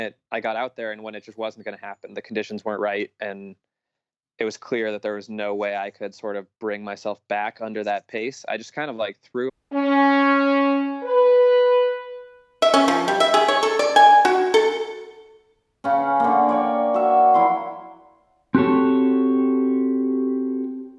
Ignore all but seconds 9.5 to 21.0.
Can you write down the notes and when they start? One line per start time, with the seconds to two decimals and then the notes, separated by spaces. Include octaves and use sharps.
9.73 C#4
11.04 B4
12.62 E5
12.74 C#4
12.88 F3
13.08 G3
13.20 E5
13.34 G#4
13.48 C#5
13.63 A4
13.79 D5
13.96 G#5
14.25 F#4
14.54 A4
15.84 C#3 C#4
16.20 D3 A#3
16.49 C#5 D5 G5
16.94 F#4 E5
17.34 F#3 E4 C6
18.55 C4 F#4 G4 A4 C#5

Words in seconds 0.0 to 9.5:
it, I got out there and when it just wasn't going to happen, the conditions weren't right. And it was clear that there was no way I could sort of bring myself back under that pace. I just kind of like threw